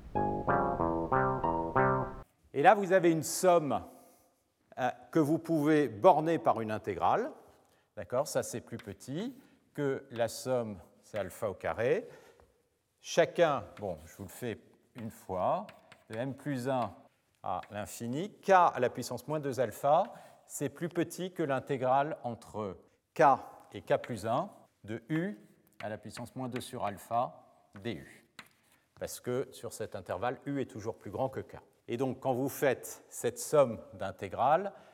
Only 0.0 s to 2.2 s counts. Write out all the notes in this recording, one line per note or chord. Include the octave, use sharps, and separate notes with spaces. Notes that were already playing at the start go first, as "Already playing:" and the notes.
G1 G#5
F2 C#3 G3
E2
C3 G3
E2 A#5
C3 G3